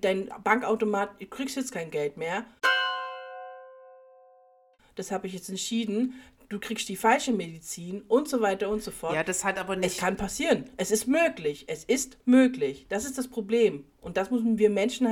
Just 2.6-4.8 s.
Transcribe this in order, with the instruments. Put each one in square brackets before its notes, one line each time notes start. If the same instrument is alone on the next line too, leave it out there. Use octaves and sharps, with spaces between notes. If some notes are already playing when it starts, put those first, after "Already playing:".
[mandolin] C5 F#5 F6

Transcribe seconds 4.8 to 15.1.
das habe ich jetzt entschieden, du kriegst die falsche Medizin und so weiter und so fort. Ja, das hat aber Es nicht. kann passieren. Es ist möglich. Es ist möglich. Das ist das Problem. Und das müssen wir Menschen